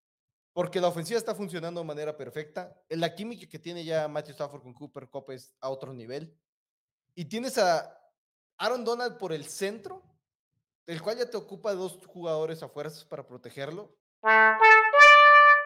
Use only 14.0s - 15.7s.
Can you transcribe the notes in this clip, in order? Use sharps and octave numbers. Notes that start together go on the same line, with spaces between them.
A3
A4
D5